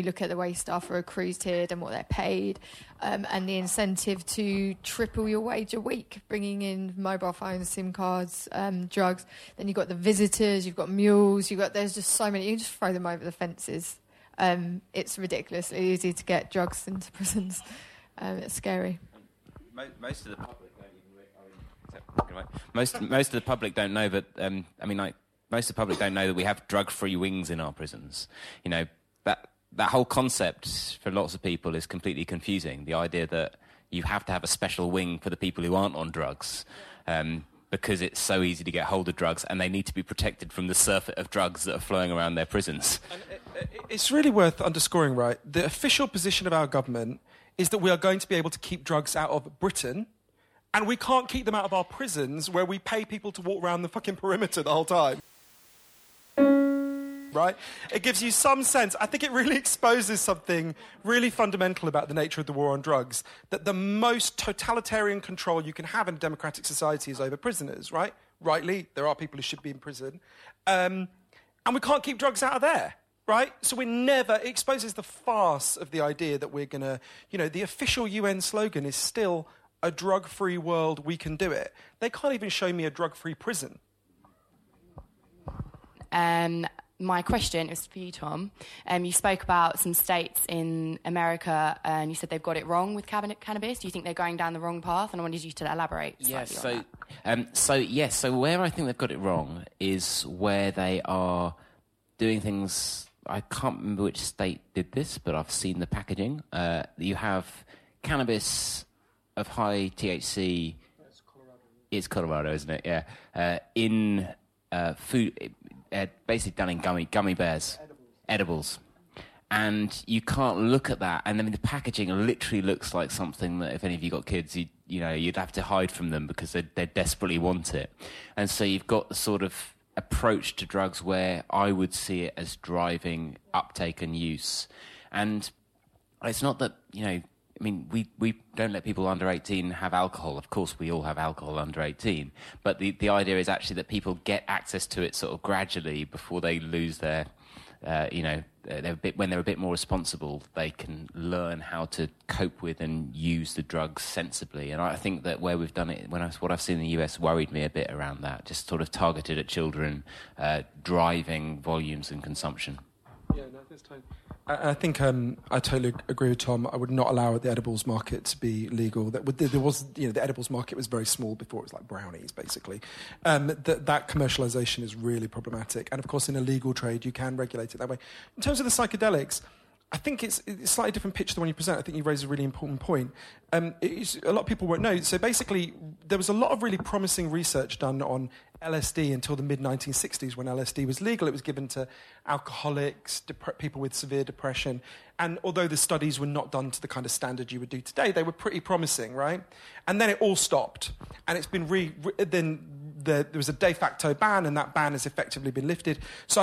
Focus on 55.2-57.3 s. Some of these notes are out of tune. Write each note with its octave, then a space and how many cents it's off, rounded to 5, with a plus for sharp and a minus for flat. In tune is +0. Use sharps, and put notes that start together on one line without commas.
C#4 +5